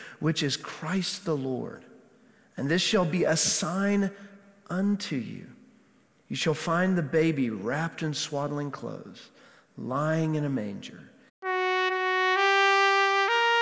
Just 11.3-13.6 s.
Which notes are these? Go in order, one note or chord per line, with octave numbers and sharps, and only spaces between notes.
F#4
F#4
G4
A#4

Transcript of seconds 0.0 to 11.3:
which is Christ the Lord. And this shall be a sign unto you. You shall find the baby wrapped in swaddling clothes, lying in a manger.